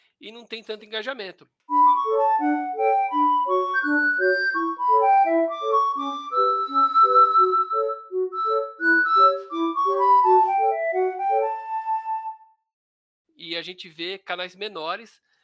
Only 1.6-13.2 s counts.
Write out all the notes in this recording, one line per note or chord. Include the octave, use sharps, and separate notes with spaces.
D4 B5
D6
C#6
A4 C#5
A5
D4 F#5
A4 C#5 G5
D4 B5
F#4 C#5 C#6
G6
D4 F#6
F#4 C#5 G6
E4 C#6
B5
A4 C#5
G5
E4 E5
D6
A4 C#5
C#6
C#4 D6
G4 B4 E6
C#4
G4 B4
F#4
A4 C#5
F#4
E6
A4 C#5
E4 F#6
E6
G4 C#5
E4 D6
C#6
G4 C#5
B5
F#4 A5
G5
A4 C#5
E5
F#4 F#5
G5
A4 C#5
A5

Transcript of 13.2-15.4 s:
E a gente vê canais menores,